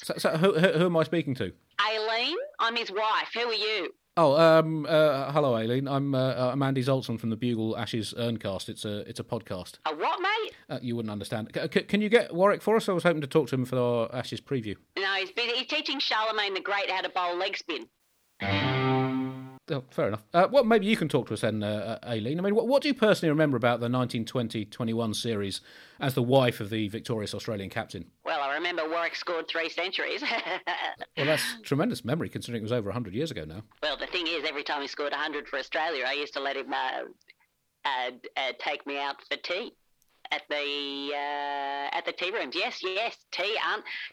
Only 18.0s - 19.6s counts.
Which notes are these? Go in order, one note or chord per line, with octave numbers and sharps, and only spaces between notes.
G2
D3
C3